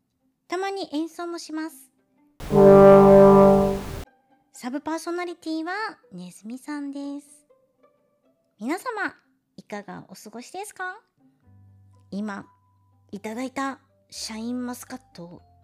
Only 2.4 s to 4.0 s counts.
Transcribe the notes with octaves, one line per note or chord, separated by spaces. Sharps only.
D3 G3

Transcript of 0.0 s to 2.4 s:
たまに演奏もします。